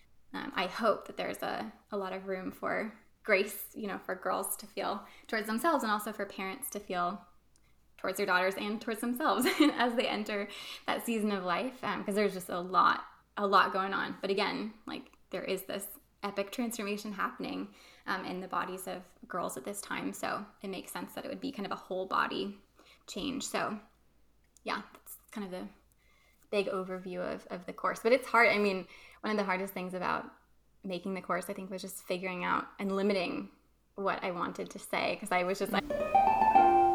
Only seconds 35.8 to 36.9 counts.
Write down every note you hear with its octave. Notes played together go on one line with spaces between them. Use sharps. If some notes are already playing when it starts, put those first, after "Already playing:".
Already playing: D4
D5
D#5
G5
A5
A5
D4 F4 A#4 G5